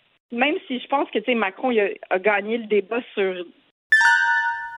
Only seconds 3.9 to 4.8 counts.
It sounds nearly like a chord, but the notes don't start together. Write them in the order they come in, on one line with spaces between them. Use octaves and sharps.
A6 G6 A#5 F#6